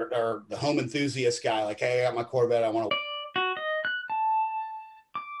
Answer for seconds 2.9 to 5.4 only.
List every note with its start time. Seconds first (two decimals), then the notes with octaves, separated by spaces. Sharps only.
2.91 D5
3.36 F#4
3.57 D#5
3.85 F#6
4.10 A5
5.15 D6